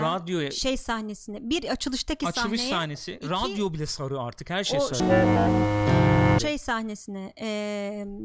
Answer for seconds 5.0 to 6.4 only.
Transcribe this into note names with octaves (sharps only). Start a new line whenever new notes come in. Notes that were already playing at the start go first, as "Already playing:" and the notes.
Already playing: F#3 A#3 D#4 F#4 A4
A2
G#2
G2
G#2
D2 C3 F3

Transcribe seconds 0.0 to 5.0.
radyoya Şey sahnesine. Bir açılıştaki açılış sahneye. sahnesi iki- radyo bile sarı artık her şey o sarı.